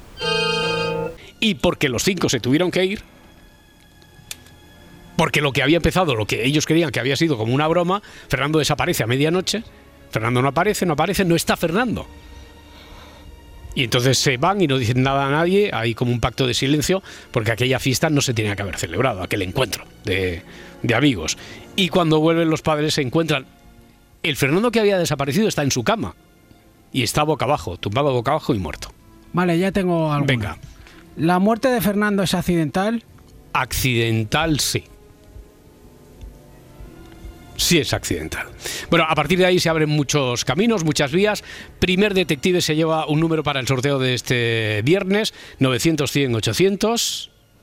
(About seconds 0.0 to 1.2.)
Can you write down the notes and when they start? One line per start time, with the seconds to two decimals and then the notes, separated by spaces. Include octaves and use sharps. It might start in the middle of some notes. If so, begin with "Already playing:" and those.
0.21 E3 A3 A#4 A5 D#6 F6 G6
0.62 A2 D#3 F3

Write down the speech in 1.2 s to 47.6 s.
Y porque los cinco se tuvieron que ir porque lo que había empezado, lo que ellos creían que había sido como una broma, Fernando desaparece a medianoche, Fernando no aparece, no aparece, no está Fernando. Y entonces se van y no dicen nada a nadie, hay como un pacto de silencio, porque aquella fiesta no se tenía que haber celebrado, aquel encuentro de, de amigos. Y cuando vuelven los padres se encuentran, el Fernando que había desaparecido está en su cama, y está boca abajo, tumbado boca abajo y muerto. Vale, ya tengo algo. Venga. ¿La muerte de Fernando es accidental? Accidental, sí. Sí es accidental. Bueno, a partir de ahí se abren muchos caminos, muchas vías. Primer detective se lleva un número para el sorteo de este viernes, 900, 100, 800.